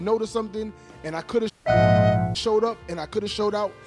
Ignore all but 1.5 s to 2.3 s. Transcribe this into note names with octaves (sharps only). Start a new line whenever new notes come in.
A#1 G#2 F3 D#5 E5 F#5 F#6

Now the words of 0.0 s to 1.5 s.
no to something, and I could have